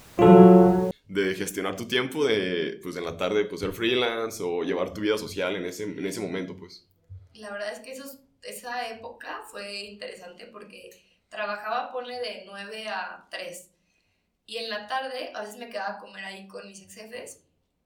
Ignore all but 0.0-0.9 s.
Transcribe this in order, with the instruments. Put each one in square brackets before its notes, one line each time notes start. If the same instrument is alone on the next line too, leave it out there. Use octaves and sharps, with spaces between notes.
[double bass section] F#3 [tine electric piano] F4 A4